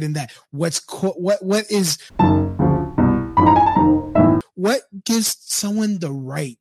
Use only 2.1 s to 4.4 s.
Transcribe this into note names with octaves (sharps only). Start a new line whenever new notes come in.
F#1 F#2 D#3 A5
D2 C#3 F3
C2 B2
A1 G#2 F3 B5
A#5
G#5
A5
F1 F2 C3 D#3 A#5
B1 A2 E3 E5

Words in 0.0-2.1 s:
than that. What's co- what what is